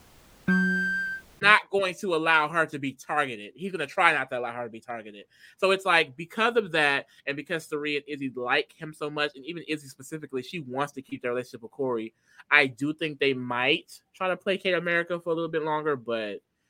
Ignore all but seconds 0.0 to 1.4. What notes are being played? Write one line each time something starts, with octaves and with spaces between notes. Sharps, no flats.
F#3 G6